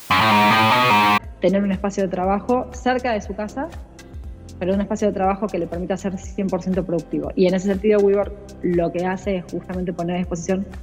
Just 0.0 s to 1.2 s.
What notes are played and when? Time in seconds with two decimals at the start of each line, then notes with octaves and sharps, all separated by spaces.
0.11 F#2
0.21 A2
0.31 G#2
0.50 A2
0.70 B2
0.90 G#2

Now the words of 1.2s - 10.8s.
tener un espacio de trabajo cerca de su casa, pero un espacio de trabajo que le permita ser 100% productivo. Y en ese sentido, WeWork lo que hace es justamente poner a disposición